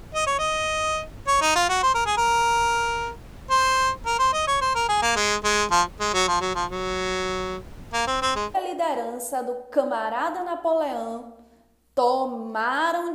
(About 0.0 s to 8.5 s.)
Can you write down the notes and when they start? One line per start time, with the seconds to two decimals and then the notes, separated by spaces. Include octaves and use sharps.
0.15 D#5
0.27 C#5
0.39 D#5
1.28 C#5
1.42 D#4
1.55 F4
1.69 F#4
1.83 C5
1.94 A#4
2.06 G#4
2.17 A#4
3.50 C5
4.06 A#4
4.19 C5
4.33 D#5
4.47 C#5
4.61 C5
4.75 A#4
4.89 G#4
5.02 A#3
5.16 G#3
5.44 G#3
5.71 F3
6.00 G#3
6.14 F#3
6.28 F3
6.41 F#3
6.55 F3
6.69 F#3
7.94 A#3
8.07 C4
8.22 C4
8.36 G#3